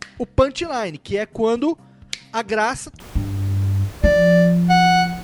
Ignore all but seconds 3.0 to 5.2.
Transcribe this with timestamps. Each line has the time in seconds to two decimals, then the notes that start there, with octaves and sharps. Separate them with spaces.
3.15 G2
4.04 F3 D5
4.69 F#5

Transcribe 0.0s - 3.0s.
o punchline, que é quando a graça.